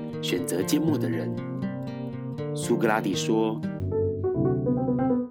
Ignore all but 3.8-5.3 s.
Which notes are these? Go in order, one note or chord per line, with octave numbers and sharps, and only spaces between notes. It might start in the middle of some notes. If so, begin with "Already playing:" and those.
Already playing: G1 F#2 F#3
A4
A4
F#4
D2 C3 F#3 A3 E4
F#4
B3
C4
B3
C4
B3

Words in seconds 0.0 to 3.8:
选择缄默的人。苏格拉底说